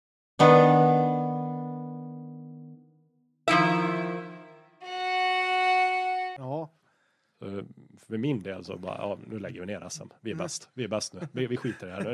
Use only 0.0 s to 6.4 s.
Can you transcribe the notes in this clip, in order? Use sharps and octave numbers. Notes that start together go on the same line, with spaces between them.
D#3 B3 D4
D#3 F3 E4 E5
F#4 F#5